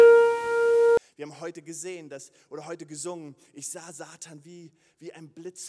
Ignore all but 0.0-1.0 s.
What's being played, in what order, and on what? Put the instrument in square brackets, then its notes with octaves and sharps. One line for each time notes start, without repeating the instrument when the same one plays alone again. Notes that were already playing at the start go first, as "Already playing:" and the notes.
Already playing: [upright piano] A#4